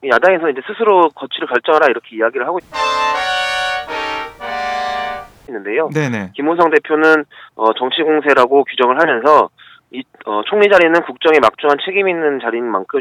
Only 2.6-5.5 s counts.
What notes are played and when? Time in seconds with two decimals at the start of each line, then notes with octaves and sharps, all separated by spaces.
2.73 C4 D4 A4 C5 D#5 A5
3.14 A#4 C#5 D5 F#5
3.88 C#4 D#4 G4 A4 A#4
4.41 G#3 A#3 G4 D5 F#5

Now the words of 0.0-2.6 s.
야당에서 이제 스스로 거취를 결정하라 이렇게 이야기를 하고